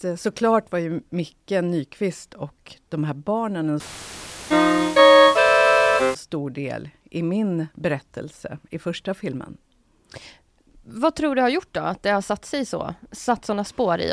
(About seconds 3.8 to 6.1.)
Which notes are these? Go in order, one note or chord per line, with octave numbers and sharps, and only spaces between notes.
F3 D#4
D#4 C#5
A4 B4 C5 D5 E5
C3 C4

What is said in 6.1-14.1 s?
stor del i min berättelse i första filmen. Vad tror du har gjort då, att det har satt sig så? Satt sådana spår i